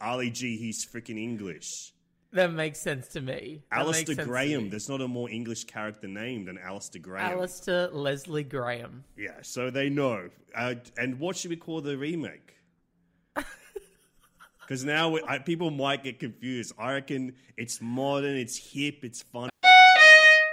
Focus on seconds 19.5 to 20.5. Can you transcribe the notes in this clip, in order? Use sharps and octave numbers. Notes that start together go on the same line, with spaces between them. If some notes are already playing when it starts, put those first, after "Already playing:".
F#5
D#5